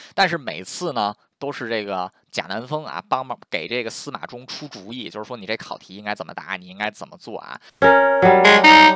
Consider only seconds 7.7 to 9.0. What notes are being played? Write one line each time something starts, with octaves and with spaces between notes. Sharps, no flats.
C#4 A#4
F#3 G3
G#3
D#4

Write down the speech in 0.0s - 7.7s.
但是每次呢。都是这个贾南风啊，帮忙给这个司马衷出主意，就是说你这考题应该怎么答，你应该怎么做啊？